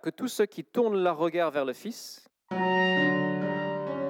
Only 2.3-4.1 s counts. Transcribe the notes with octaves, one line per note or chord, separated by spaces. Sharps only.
F#3 A#5
D3
G3 A#5
C#4